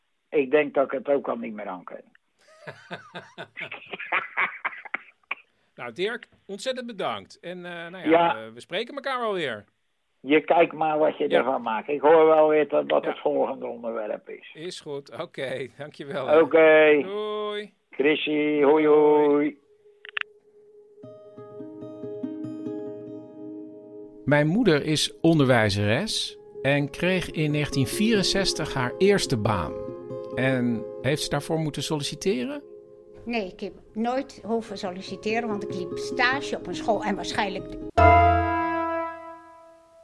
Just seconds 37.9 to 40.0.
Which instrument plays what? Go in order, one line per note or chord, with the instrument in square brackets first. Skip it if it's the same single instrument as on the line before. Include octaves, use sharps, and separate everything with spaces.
[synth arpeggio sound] F2 A4 E6 [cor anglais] E4 [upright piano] E5 B5 D#6 [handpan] F5